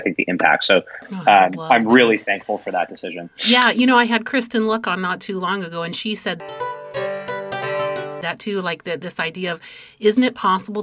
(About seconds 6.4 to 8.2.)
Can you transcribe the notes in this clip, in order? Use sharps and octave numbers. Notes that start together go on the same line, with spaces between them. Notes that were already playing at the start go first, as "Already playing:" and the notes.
Already playing: D3 G3 D4
A4
B4
D3 G3 D4 C#5
B4
G4
D3 G3 D4 A4
A4
F#4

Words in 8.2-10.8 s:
that too, like that this idea of isn't it possible